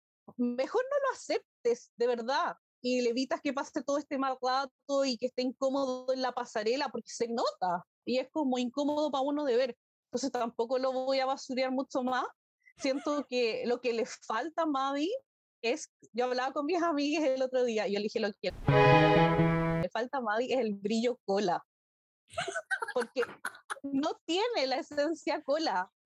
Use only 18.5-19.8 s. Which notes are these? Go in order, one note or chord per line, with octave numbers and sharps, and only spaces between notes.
C#3 G#4 B4 D#5
C#3
D#3
E3
E3